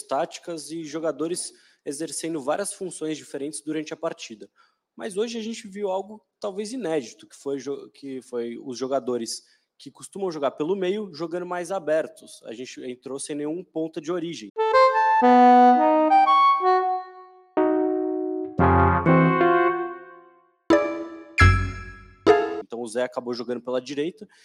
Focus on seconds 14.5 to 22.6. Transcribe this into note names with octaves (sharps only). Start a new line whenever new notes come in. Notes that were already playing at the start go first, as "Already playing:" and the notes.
A4
C5
A5
B3
D#4
G5
C#6
F#4
D#4 F#4
F2 C#3 F3 G4 G#5
E3 C4 F#4 C5 F#5
F4
E4 G#4 D5
G1 F#2 E6 G#6 C7 D7
E4 G#4 A4 F5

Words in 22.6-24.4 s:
Então o Zé acabou jogando pela direita